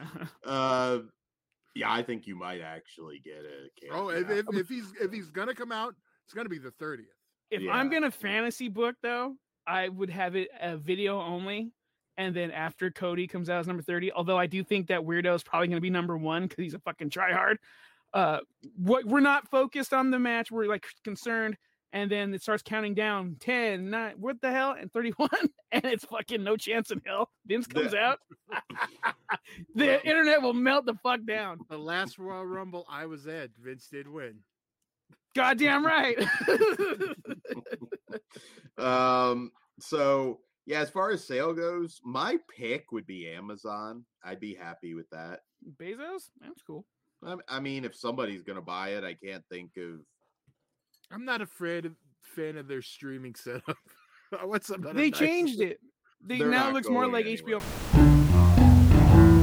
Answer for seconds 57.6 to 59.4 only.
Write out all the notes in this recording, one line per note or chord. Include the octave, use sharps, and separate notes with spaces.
B1 D3 D4
F2
C2 F2 B3
A1 E2 G#2 D3
C#2 F#2 A2 E3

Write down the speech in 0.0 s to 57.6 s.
uh, yeah, I think you might actually get a. Oh, if, if, if he's if he's going to come out, it's going to be the thirtieth. If Yeah. I'm gonna fantasy book though, I would have it a video only, and then after Cody comes out as number thirty. Although I do think that weirdo is probably gonna be number one because he's a fucking tryhard. Uh, what we're not focused on the match. We're like concerned, and then it starts counting down 10, 9, what the hell, and 31, and it's fucking no chance in hell. Vince comes The- out, the internet will melt the fuck down. The last Royal Rumble, I was at. Vince did win. Goddamn right. um, so Yeah, as far as sale goes, my pick would be Amazon. I'd be happy with that. Bezos, that's cool. I, I mean, if somebody's gonna buy it, I can't think of. I'm not afraid of fan of their streaming setup. What's about a They nice- changed it. They They're now not looks more like anywhere.